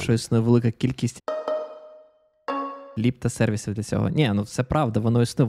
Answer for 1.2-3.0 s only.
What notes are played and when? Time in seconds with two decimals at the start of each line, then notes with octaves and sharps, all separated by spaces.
1.28 D#5
1.48 D#5
2.48 C#4 C#5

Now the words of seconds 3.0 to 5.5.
ліп та сервісів для цього. Ні, ну все правда, воно існує,